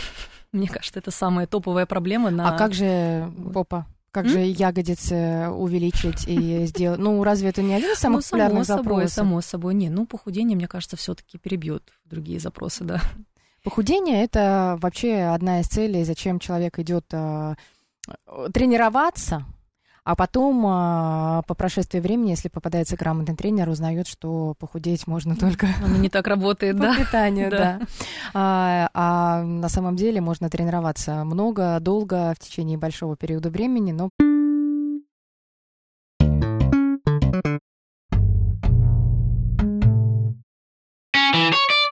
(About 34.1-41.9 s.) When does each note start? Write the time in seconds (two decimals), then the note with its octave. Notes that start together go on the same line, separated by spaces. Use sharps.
34.20 D4
36.20 D2
36.41 A2
36.60 C2
36.72 C#4
37.07 D3
37.22 C2
37.33 F#3
37.45 D3
38.12 G1 E2
38.63 F1 A#1
39.59 G#3
39.82 A2 C3
41.15 C#4
41.34 E3
41.53 C#5
41.70 D5